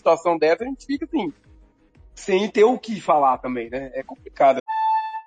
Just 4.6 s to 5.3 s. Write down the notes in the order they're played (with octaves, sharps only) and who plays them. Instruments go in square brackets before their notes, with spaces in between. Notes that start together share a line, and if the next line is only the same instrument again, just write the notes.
[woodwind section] A5